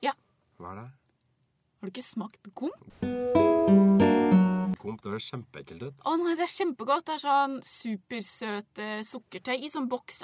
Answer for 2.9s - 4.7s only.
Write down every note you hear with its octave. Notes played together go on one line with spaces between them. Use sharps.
B3
E4 G#4
G3
A#3 D4 F#4
F#3